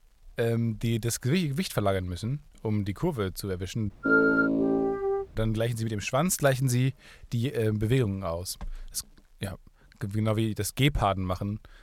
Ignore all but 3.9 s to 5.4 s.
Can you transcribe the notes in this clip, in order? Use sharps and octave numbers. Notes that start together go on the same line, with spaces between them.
A1 A4 F6
G4